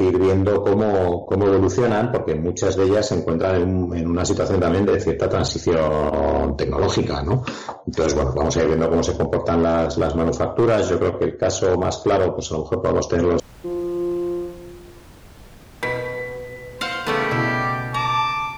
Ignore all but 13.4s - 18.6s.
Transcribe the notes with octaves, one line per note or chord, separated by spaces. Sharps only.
F3
B2 B6
C5 F5 F#5
C#3 G3 A3 B3 G4
B2 E4
A5 A#5 D6